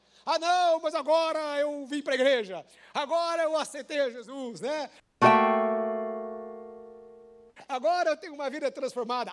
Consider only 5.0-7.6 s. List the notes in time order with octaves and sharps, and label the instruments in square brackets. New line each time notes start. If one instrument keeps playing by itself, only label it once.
[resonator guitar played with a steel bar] A3 A#3 F#4 G#4 E5 G5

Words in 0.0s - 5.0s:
Ah, não, mas agora eu vim para a igreja. Agora eu aceitei a Jesus, né?